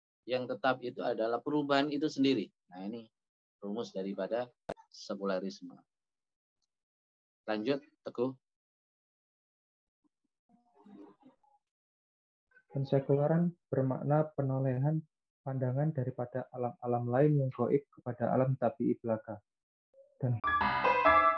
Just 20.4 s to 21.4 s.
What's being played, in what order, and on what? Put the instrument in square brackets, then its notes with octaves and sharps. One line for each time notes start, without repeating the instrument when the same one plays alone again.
[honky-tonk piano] D6 G#6
C2 A#5 B5
B4 C5
E5 G#5 D6 E6 G#6 C7